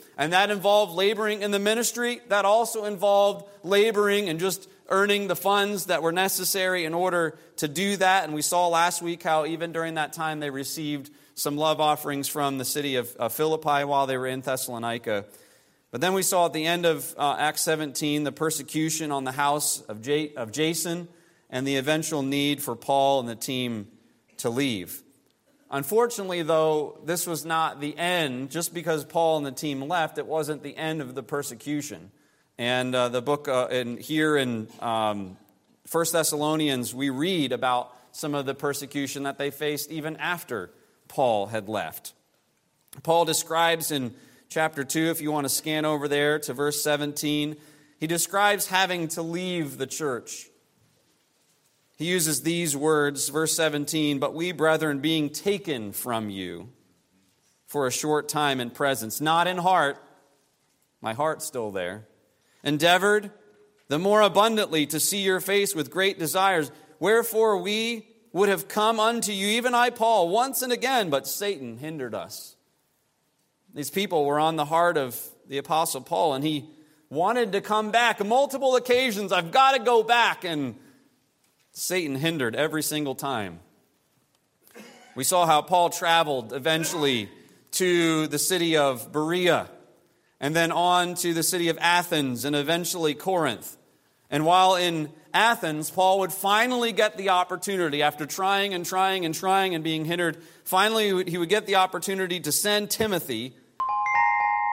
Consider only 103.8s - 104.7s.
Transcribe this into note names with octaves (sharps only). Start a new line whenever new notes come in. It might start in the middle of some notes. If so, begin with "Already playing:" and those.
Already playing: C6
G#5
C7
G#5 A#5 A#6
G#5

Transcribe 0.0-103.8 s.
And that involved laboring in the ministry. That also involved laboring and just earning the funds that were necessary in order to do that. And we saw last week how even during that time they received some love offerings from the city of Philippi while they were in Thessalonica. But then we saw at the end of uh, Acts 17 the persecution on the house of, J- of Jason and the eventual need for Paul and the team to leave. Unfortunately, though, this was not the end. Just because Paul and the team left, it wasn't the end of the persecution. And uh, the book uh, in, here in um, 1 Thessalonians, we read about some of the persecution that they faced even after Paul had left. Paul describes in chapter 2, if you want to scan over there to verse 17, he describes having to leave the church. He uses these words, verse 17, but we, brethren, being taken from you for a short time in presence, not in heart, my heart's still there, endeavored the more abundantly to see your face with great desires. Wherefore we would have come unto you, even I, Paul, once and again, but Satan hindered us. These people were on the heart of the Apostle Paul, and he wanted to come back. Multiple occasions, I've got to go back. And Satan hindered every single time. We saw how Paul traveled eventually to the city of Berea, and then on to the city of Athens, and eventually Corinth. And while in Athens, Paul would finally get the opportunity, after trying and trying and trying and being hindered, finally he would get the opportunity to send Timothy